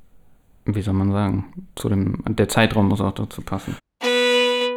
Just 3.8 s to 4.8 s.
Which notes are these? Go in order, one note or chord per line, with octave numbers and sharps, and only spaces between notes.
B3 B4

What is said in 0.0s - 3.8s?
wie soll man sagen, zu dem, der Zeitraum muss auch dazu passen.